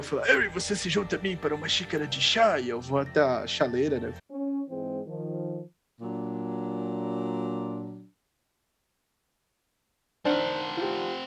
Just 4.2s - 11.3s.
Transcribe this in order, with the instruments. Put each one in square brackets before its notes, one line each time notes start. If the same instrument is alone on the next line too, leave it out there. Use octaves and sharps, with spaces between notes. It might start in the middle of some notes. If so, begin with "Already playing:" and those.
[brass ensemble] C#4
G#2 E3 G#3 C4
D#3 F3
[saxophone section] A#2 F#3 D4
[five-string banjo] D#3 D4 [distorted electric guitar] C4 F#5 [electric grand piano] C5
[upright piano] F4 G4